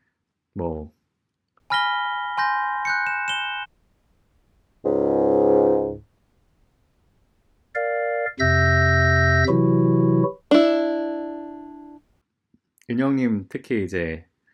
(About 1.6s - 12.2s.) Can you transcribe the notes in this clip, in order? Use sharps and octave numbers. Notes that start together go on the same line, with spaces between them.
G#5 B5 F6 A#6 B6 G7
G#5 C6 G6 A#6
F#6 G6 C#7
E7
E7 G7
C#2 G#2
A#4 D5 F5
F2 C3 E5 E6 G6 A#6
C3 E3 F#3 E4 F#4
D4 E4